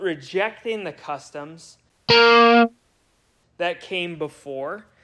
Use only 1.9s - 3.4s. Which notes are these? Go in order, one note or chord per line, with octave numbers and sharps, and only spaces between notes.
A#3